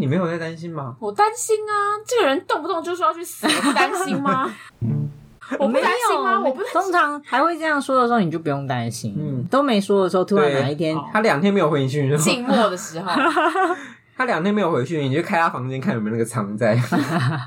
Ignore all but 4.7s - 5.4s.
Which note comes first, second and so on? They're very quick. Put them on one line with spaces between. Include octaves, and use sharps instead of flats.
A#2 A#3 A3 D3